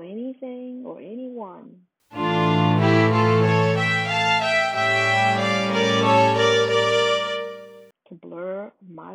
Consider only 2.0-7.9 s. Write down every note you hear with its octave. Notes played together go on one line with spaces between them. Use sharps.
A2 E3 A3 D4 F4
E4 G4
F4 A4
A4 C#5
E5 G5
F5 A5
E5 G5
A2 G3 C#4 E5 G5
D5 F5
A#4 D5
A4 C#5
A#4 D5
A#4 D5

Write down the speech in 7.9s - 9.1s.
to blur my